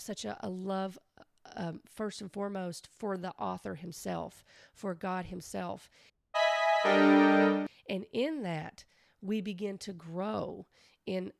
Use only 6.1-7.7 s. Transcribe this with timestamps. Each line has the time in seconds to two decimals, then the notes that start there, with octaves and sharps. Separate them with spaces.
6.34 D#5 E5 G#5 B5 B6
6.84 G3 D4 A4 A#4 D#5 G5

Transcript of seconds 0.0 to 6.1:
such a, a love um, first and foremost for the author himself, for God himself.